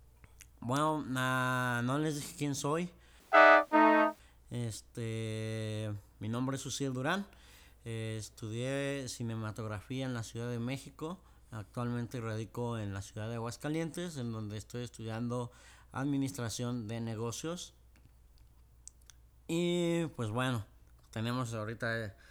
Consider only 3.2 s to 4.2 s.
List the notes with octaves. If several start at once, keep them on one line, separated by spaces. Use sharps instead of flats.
D#4 G#4 D5 E5 F#5
A3 D#4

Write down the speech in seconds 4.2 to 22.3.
Este, mi nombre es Suciel Durán. Eh, estudié cinematografía en la Ciudad de México. Actualmente radico en la ciudad de Aguascalientes, en donde estoy estudiando administración de negocios. Y pues bueno, tenemos ahorita, eh,